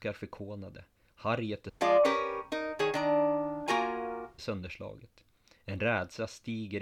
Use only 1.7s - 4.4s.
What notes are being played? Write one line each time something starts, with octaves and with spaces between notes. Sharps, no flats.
F3 G#3 F4 D5
C#4 G4 A#4 B4 C#5
D#4 A#4
D#3 G#4 C#5
D#3 D4 A#5
A#3 F4 F#4 A#4 G#5 A#5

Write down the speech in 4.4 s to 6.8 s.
sönderslaget. En rädsla stiger